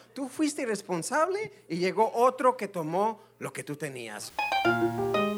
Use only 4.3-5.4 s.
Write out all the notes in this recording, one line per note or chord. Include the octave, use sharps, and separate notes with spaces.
G#5
G5
A#2 F5
A#2
G4
G#3 D#5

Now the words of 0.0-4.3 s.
Tú fuiste irresponsable y llegó otro que tomó lo que tú tenías.